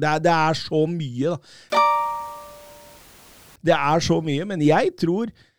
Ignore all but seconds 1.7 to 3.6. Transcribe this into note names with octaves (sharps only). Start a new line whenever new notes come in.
D5 A#5 D6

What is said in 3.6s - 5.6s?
Det er så mye. Men jeg tror